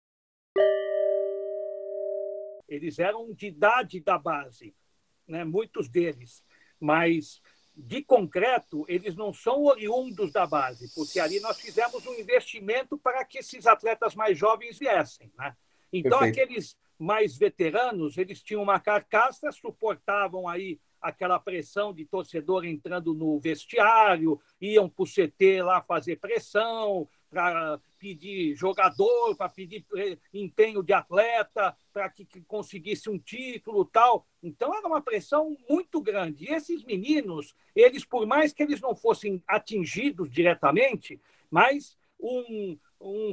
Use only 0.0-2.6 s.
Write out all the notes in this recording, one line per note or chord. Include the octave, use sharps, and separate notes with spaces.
G4 D5 D#5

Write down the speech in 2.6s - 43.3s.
Eles eram de idade da base, né? Muitos deles. Mas, de concreto, eles não são oriundos da base, porque ali nós fizemos um investimento para que esses atletas mais jovens viessem, né? Então, Perfeito. aqueles mais veteranos, eles tinham uma carcaça, suportavam aí aquela pressão de torcedor entrando no vestiário, iam para o CT lá fazer pressão, para pedir jogador, para pedir eh, empenho de atleta, para que, que, conseguisse um título tal. Então era uma pressão muito grande. E esses meninos, eles, por mais que eles não fossem atingidos diretamente, mas um, um